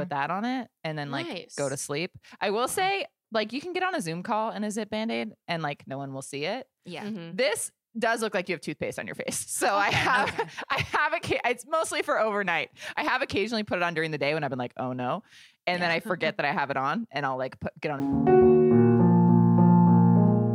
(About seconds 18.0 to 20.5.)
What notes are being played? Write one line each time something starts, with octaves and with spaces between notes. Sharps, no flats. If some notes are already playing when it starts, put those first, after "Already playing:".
Already playing: C#3
D#2
F#4
D#2
A#2
F3
A#2
F3
A#2
G#3